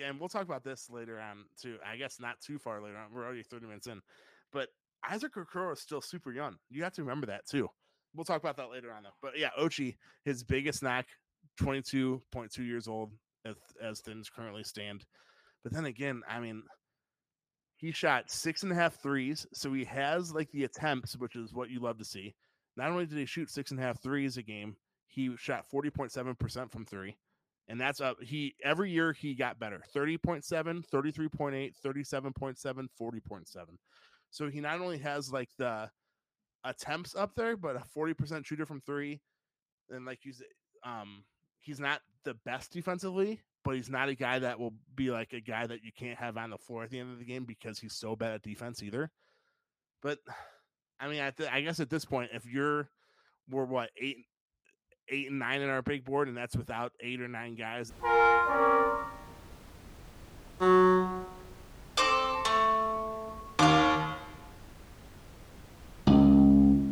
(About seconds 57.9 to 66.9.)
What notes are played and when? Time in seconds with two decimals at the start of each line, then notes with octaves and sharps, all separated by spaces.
58.03 F4 A#4 G#5
58.47 C4 C#4 A#4 D5
60.61 F#3
61.97 C4 A4 D6
62.45 A3
63.59 D#2 F5 D6
66.07 C#2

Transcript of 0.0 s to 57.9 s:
And we'll talk about this later on too. I guess not too far later on. We're already 30 minutes in. But Isaac Okoro is still super young. You have to remember that too. We'll talk about that later on though. But yeah, Ochai, his biggest snack, 22.2 years old as, as things currently stand. But then again, I mean, he shot six and a half threes. So he has like the attempts, which is what you love to see. Not only did he shoot six and a half threes a game, he shot 40.7% from three. And that's up. He every year he got better 30.7, 33.8, 37.7, 40.7. So he not only has like the attempts up there, but a 40% shooter from three. And like you um, he's not the best defensively, but he's not a guy that will be like a guy that you can't have on the floor at the end of the game because he's so bad at defense either. But I mean, I, th- I guess at this point, if you're we're what eight eight and nine in our big board, and that's without eight or nine guys